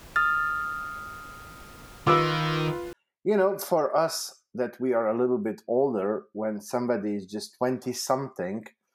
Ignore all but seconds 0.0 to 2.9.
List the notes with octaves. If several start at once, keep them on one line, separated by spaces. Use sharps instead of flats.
D#6 F6 A6
D#3 F4 B4 D6 E6